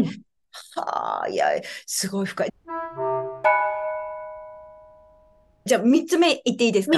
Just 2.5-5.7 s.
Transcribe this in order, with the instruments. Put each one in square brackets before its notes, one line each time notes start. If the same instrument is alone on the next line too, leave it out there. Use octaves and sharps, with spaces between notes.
[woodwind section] E4
C3
[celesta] D#5 G#5 A5 B5 F#6 C#7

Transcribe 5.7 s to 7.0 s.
じゃあ、三つ目言っていいですか？